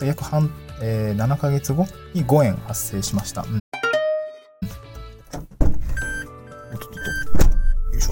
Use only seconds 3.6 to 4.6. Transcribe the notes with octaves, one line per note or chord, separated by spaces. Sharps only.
G5
A#4
D#5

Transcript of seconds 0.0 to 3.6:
約半、えー、7ヶ月後に5円発生しました。うん。